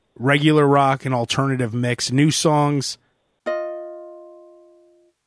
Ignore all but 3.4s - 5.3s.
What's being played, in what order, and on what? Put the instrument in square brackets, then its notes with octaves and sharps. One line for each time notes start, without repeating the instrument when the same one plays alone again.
[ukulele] F4 D#5